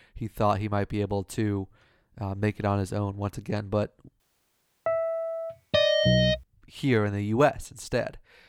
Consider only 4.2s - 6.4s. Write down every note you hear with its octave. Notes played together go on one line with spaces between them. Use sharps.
E5
D5 D#5
B1